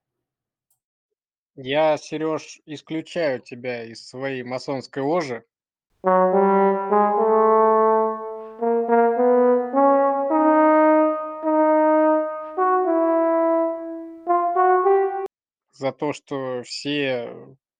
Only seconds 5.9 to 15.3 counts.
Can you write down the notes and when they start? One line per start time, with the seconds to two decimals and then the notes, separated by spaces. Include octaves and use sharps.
6.05 F#3
6.33 G3
6.91 G#3
7.18 A3
8.61 A#3
8.89 A#3
9.17 B3
9.74 C#4
10.31 D#4
11.44 D#4
12.58 F#4
12.86 E4
14.28 F4
14.56 F#4
14.85 G4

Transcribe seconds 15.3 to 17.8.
за то, что все